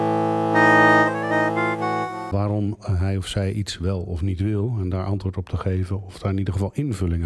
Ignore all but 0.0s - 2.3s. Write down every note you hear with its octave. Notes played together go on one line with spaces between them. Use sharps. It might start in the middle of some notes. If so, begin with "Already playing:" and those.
Already playing: A2 E3
D#4 D#5
C5
C#5
D5
D#4 D#5
F4 F5
F#4 F#5
A2 F3